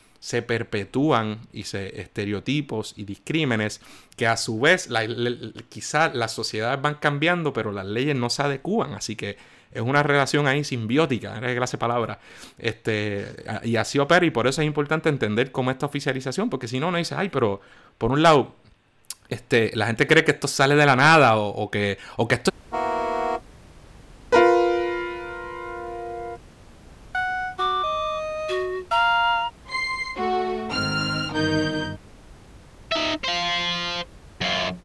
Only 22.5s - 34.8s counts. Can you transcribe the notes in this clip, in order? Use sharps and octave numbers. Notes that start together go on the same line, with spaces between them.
A#3 B3 E4 F#4 A#4
F4 A#4 B4
F#5
F#4 D6
D#5
F#4
F5 A#5
C6 C7
A3 F#4
G#1 D#3 C4 F6
G1 D#3 D#4 A#4 G6
D#4 E5
C5 F5
F#2 F4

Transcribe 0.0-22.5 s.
se perpetúan y se estereotipos y discrímenes que a su vez quizás las sociedades van cambiando, pero las leyes no se adecúan. Así que es una relación ahí simbiótica, era clase palabra. Este, y así opera, y por eso es importante entender cómo esta oficialización, porque si no, uno dice, ay, pero por un lado, este, la gente cree que esto sale de la nada o, que, o que esto